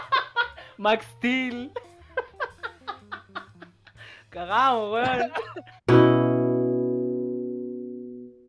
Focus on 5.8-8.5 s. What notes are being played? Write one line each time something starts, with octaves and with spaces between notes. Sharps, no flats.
B2 C#4 E4